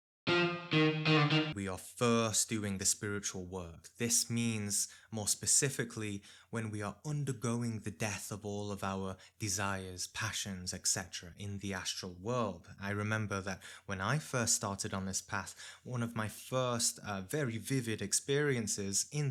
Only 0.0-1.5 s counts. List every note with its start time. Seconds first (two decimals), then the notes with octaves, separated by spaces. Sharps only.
0.29 F3
0.73 D#3
1.07 D#3
1.17 D3
1.32 D#3